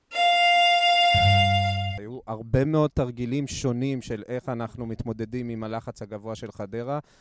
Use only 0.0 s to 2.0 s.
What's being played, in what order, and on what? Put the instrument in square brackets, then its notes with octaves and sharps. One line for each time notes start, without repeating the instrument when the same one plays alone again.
[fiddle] F5
[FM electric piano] G2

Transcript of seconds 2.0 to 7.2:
היו הרבה מאוד תרגילים שונים של איך אנחנו מתמודדים עם הלחץ הגבוה של חדרה.